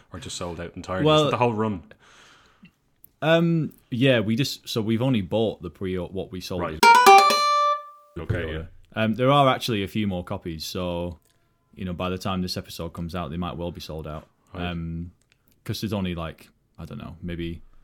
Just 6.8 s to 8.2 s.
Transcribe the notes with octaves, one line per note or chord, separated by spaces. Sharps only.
A#4
B4
G4
D5
D5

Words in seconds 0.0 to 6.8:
or just sold out entirely? Well- is it the whole run? Um, yeah, we just so we've only bought the pre what we sold Right, as